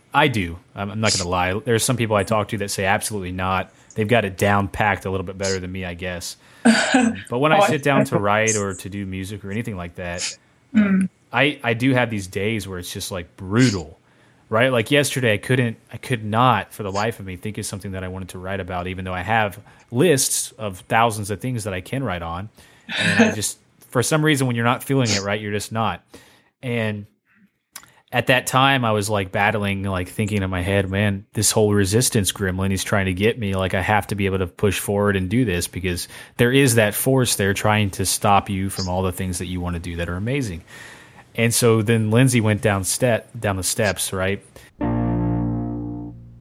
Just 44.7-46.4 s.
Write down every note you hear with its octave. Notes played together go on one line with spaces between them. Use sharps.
A#1 F3 A#3 D4